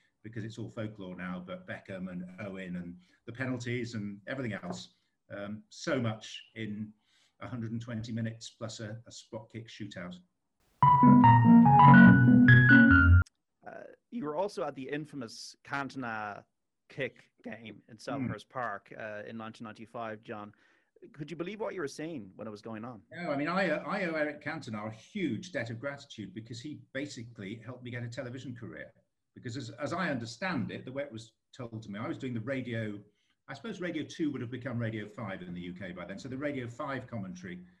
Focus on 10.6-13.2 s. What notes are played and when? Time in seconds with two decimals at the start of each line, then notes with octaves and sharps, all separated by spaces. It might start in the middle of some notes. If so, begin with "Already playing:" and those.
10.83 C#3 B5
11.03 G#3 B3
11.24 A#2 A#5
11.45 F3 A#3
11.66 C#3 G#5
11.79 B5
11.87 F#3 A#3 C#4
11.94 F#6
12.07 B2
12.28 G#3 B3
12.48 B2 G#6
12.69 A#3 C#4 F#6
12.90 F2 F6